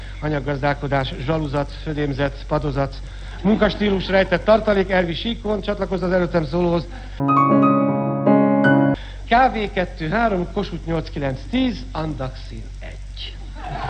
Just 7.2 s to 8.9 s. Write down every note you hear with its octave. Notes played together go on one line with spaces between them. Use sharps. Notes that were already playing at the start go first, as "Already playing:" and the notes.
Already playing: C#3
D#6
C#6
G#3 C#4
D#6
C#3
G#3 C#4
C#3 F#6